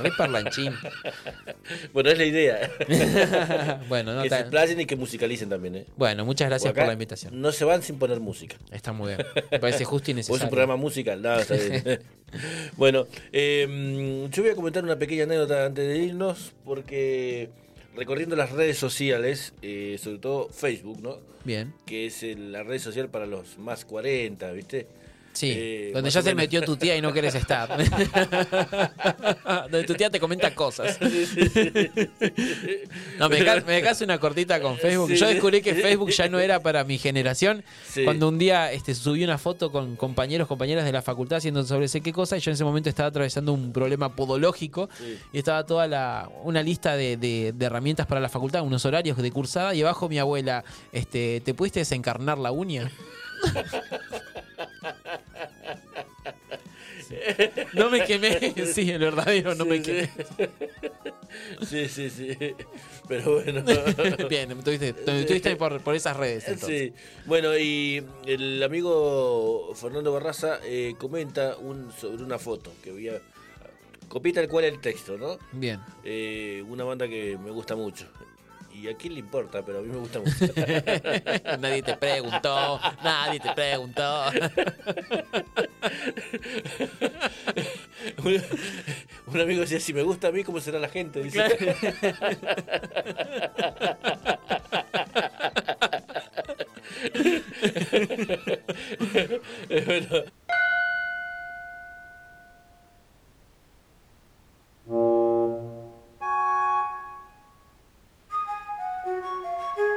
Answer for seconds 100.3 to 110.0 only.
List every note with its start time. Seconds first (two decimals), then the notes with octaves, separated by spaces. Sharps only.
100.49 F5 F#6
104.87 A#2
106.21 F#4 G#5
108.31 D#6
108.47 G#5
108.78 F#5
109.05 F#4
109.22 C#6
109.43 F5
109.58 C#6
109.76 G#4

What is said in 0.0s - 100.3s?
re parlanchín. bueno, es la idea. bueno, no que se explayen y que musicalicen también. ¿eh? Bueno, muchas gracias por la invitación. No se van sin poner música. Está muy bien. Me parece justo y necesario. Es un programa musical, nada, está bien. bueno, em, yo voy a comentar una pequeña anécdota antes de irnos, porque recorriendo las redes sociales, eh, sobre todo Facebook, ¿no? Bien. Que es la red social para los más 40, ¿viste? Sí, eh, donde ya se metió tu tía y no querés estar. donde tu tía te comenta cosas. no, me dejas, una cortita con Facebook. Yo descubrí que Facebook ya no era para mi generación. Cuando un día este, subí una foto con compañeros, compañeras de la facultad haciendo sobre sé qué cosa, y yo en ese momento estaba atravesando un problema podológico y estaba toda la, una lista de, herramientas para la facultad, unos horarios de cursada, y abajo mi abuela, este, ¿te pudiste desencarnar la uña? No me quemé, sí, el verdadero, no me quemé. Sí, sí, sí. Pero bueno. Bien, estuviste, por, por, esas redes. Sí. Bueno, y el amigo Fernando Barraza eh, comenta un, sobre una foto que había. Copita el cual el texto, ¿no? Bien. Eh, una banda que me gusta mucho y a quién le importa, pero a mí me gusta mucho. nadie te preguntó, nadie te preguntó. un, amigo decía, si me gusta a mí, ¿cómo será la gente? Dice. bueno,